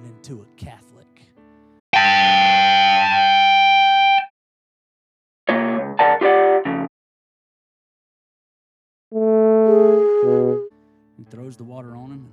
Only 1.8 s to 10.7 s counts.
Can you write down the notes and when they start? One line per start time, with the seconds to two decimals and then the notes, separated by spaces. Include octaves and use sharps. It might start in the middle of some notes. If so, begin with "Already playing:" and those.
1.94 G5 A5
5.49 C3 A#3 F4 C#5
5.77 C#2
5.99 C#2 C#3 A#4 D5 F#5 A5
6.21 F4 G4 C5 D5 F#5
6.65 F2 C#3
9.13 A3
9.66 G#4
10.24 B2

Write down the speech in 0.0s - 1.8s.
into a Catholic.